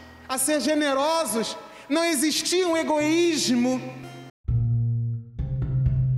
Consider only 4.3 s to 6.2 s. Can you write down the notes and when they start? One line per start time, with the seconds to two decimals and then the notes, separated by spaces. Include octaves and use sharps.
4.48 A#2
5.39 C3
5.62 C3
5.86 C3